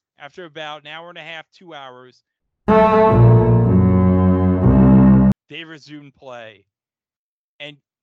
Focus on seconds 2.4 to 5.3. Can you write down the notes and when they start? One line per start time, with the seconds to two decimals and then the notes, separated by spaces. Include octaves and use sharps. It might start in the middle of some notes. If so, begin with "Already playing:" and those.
2.68 A3
3.08 A#1
3.64 F#2
4.60 C2